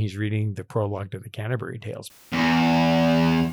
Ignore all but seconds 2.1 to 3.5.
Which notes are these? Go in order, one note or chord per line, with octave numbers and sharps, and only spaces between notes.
E2